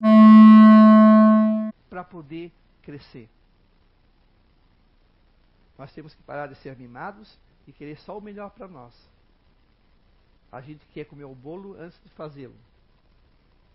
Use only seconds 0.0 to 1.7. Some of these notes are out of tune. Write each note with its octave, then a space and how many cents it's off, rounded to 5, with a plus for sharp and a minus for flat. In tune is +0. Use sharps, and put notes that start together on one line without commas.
A3 -25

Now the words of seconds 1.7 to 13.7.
para poder crescer. Nós temos que parar de ser mimados e querer só o melhor para nós. A gente quer comer o bolo antes de fazê-lo.